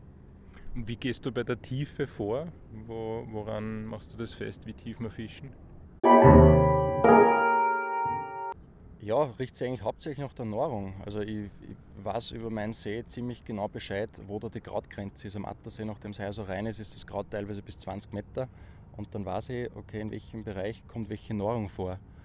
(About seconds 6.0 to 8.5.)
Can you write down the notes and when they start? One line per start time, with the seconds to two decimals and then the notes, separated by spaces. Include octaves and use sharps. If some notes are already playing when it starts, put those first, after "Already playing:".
6.03 G4 C#5 B5
6.22 D#2 C3 A5
7.04 A#3 G#4 A#4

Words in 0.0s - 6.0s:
Wie gehst du bei der Tiefe vor? Wo, woran machst du das fest, wie tief wir fischen?